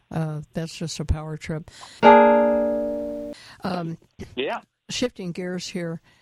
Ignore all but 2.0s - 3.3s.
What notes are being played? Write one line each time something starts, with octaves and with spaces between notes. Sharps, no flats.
A#3 D4 G#4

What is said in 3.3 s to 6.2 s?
Um, yeah. Shifting gears here,